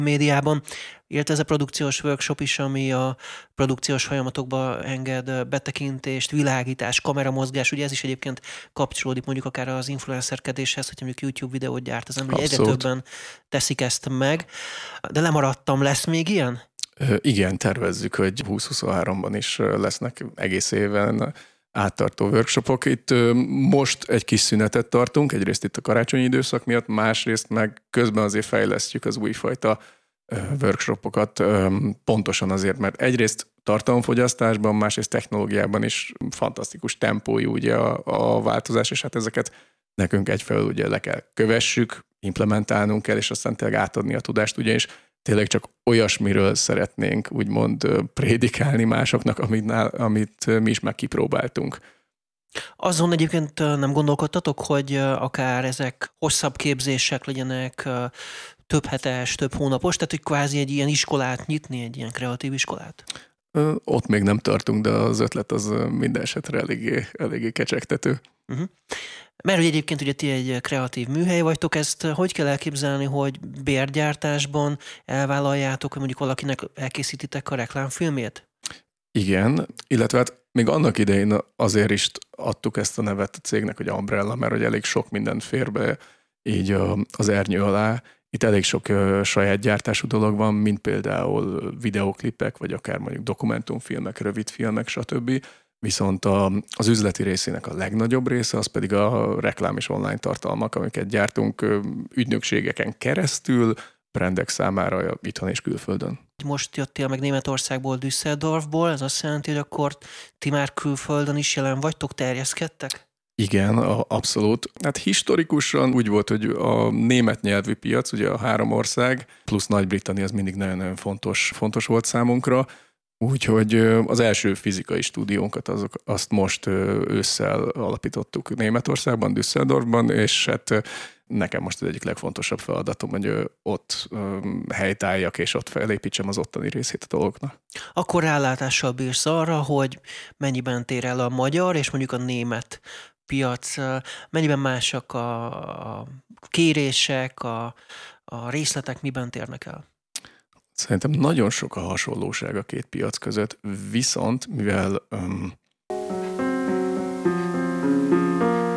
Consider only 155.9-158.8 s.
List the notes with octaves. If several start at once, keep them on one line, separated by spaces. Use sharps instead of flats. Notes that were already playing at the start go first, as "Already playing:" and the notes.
Already playing: G#3 F#4
F#3
C4
F#3
F#3
F3
C4
C#3
F3
A#3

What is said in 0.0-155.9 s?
médiában illetve ez a produkciós workshop is, ami a produkciós folyamatokba enged betekintést, világítás, kameramozgás, ugye ez is egyébként kapcsolódik mondjuk akár az influencerkedéshez, hogy mondjuk YouTube videót gyárt az ember, egyre többen teszik ezt meg, de lemaradtam, lesz még ilyen? Igen, tervezzük, hogy 2023-ban is lesznek egész éven áttartó workshopok. Itt most egy kis szünetet tartunk, egyrészt itt a karácsonyi időszak miatt, másrészt meg közben azért fejlesztjük az újfajta workshopokat, pontosan azért, mert egyrészt tartalomfogyasztásban, másrészt technológiában is fantasztikus tempójú ugye a, a változás, és hát ezeket nekünk egyfelől ugye le kell kövessük, implementálnunk kell, és aztán tényleg átadni a tudást, ugyanis tényleg csak olyasmiről szeretnénk úgymond prédikálni másoknak, amit, amit mi is meg kipróbáltunk. Azon egyébként nem gondolkodtatok, hogy akár ezek hosszabb képzések legyenek, több hetes, több hónapos, tehát hogy kvázi egy ilyen iskolát nyitni, egy ilyen kreatív iskolát? Ott még nem tartunk, de az ötlet az minden esetre eléggé, eléggé kecsegtető. Uh-huh. Mert hogy egyébként ugye ti egy kreatív műhely vagytok, ezt hogy kell elképzelni, hogy bérgyártásban elvállaljátok, hogy mondjuk valakinek elkészítitek a reklámfilmét? Igen, illetve hát még annak idején azért is adtuk ezt a nevet a cégnek, hogy Umbrella, mert hogy elég sok mindent fér be így az ernyő alá. Itt elég sok saját gyártású dolog van, mint például videoklipek, vagy akár mondjuk dokumentumfilmek, rövidfilmek, stb. Viszont a, az üzleti részének a legnagyobb része az pedig a reklám és online tartalmak, amiket gyártunk ügynökségeken keresztül, brendek számára itthon és külföldön. Most jöttél meg Németországból, Düsseldorfból, ez azt jelenti, hogy akkor ti már külföldön is jelen vagytok, terjeszkedtek? Igen, abszolút. Hát historikusan úgy volt, hogy a német nyelvű piac, ugye a három ország, plusz Nagy-Britannia az mindig nagyon-nagyon fontos, fontos volt számunkra, Úgyhogy az első fizikai stúdiónkat azok, azt most ősszel alapítottuk Németországban, Düsseldorfban, és hát nekem most az egyik legfontosabb feladatom, hogy ott helytálljak, és ott felépítsem az ottani részét a dolgoknak. Akkor rálátással bírsz arra, hogy mennyiben tér el a magyar és mondjuk a német piac, mennyiben másak a kérések, a, a részletek, miben térnek el? Szerintem nagyon sok a hasonlóság a két piac között, viszont mivel um,